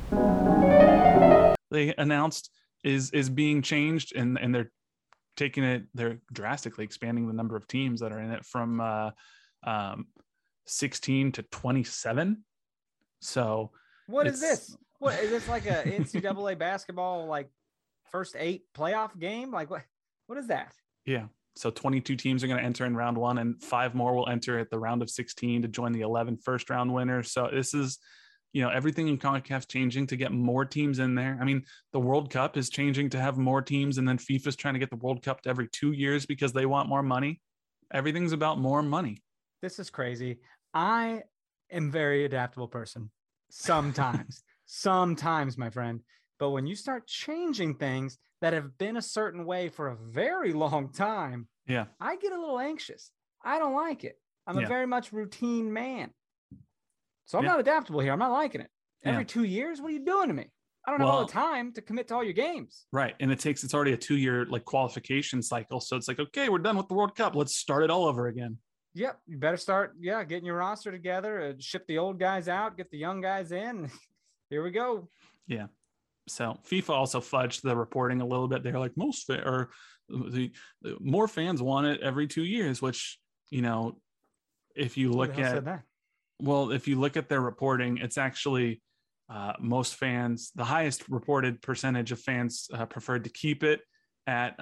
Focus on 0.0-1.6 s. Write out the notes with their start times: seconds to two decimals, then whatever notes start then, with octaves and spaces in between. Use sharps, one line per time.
0.12 B2 G#3
0.28 F#2
0.46 D#3 G#3
0.62 F#2 C#5
0.70 D5
0.79 D#3 G#3 D#5
0.87 F5
0.96 F2 F#5
1.05 F5
1.14 C3 F3
1.22 E5
1.30 F2 D#5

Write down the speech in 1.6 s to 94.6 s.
they announced is is being changed and and they're taking it they're drastically expanding the number of teams that are in it from uh um 16 to 27 so What is this? What is this like a NCAA basketball like first eight playoff game? Like what? What is that? yeah so 22 teams are going to enter in round one and five more will enter at the round of 16 to join the 11 first round winners so this is you know everything in CONCACAF's changing to get more teams in there. I mean, the World Cup is changing to have more teams, and then FIFA's trying to get the World Cup to every two years because they want more money. Everything's about more money. this is crazy. I am very adaptable person. Sometimes, sometimes, my friend. But when you start changing things that have been a certain way for a very long time, Yeah, I get a little anxious. I don't like it. I'm Yeah. a very much routine man. So I'm Yeah. not adaptable here. I'm not liking it. Every Yeah. two years, what are you doing to me? I don't have all the time to commit to all your games. right. And it takes it's already a two year like qualification cycle, so it's like okay, we're done with the World Cup. Let's start it all over again. Yep. You better start, yeah, getting your roster together, uh, ship the old guys out, get the young guys in. Here we go. So FIFA also fudged the reporting a little bit. They're like most fa- or the, the more fans want it every two years, which you know, if you look at that? well, if you look at their reporting, it's actually uh, most fans, the highest reported percentage of fans uh, preferred to keep it at